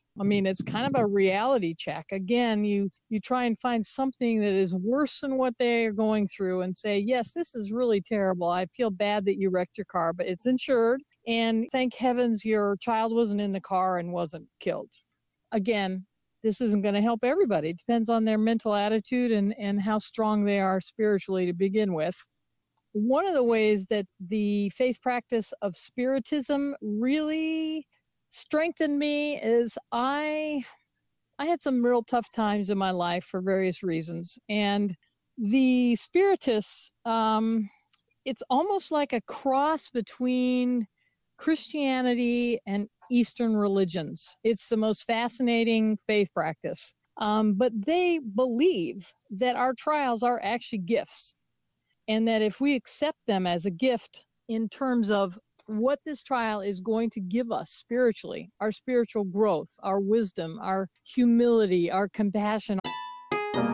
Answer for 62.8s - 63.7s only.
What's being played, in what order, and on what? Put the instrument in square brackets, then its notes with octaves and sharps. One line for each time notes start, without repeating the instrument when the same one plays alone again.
[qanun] A5 B5
G#4
[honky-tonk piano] B2 G3 A#3 [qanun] D#5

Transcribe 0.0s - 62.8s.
I mean, it's kind of a reality check. Again, you you try and find something that is worse than what they are going through and say, "Yes, this is really terrible. I feel bad that you wrecked your car, but it's insured and thank heavens your child wasn't in the car and wasn't killed." Again, this isn't going to help everybody. It depends on their mental attitude and, and how strong they are spiritually to begin with. One of the ways that the faith practice of Spiritism really strengthened me is I I had some real tough times in my life for various reasons, and the Spiritists um, it's almost like a cross between Christianity and Eastern religions. It's the most fascinating faith practice. Um, but they believe that our trials are actually gifts, and that if we accept them as a gift in terms of what this trial is going to give us spiritually our spiritual growth, our wisdom, our humility, our compassion,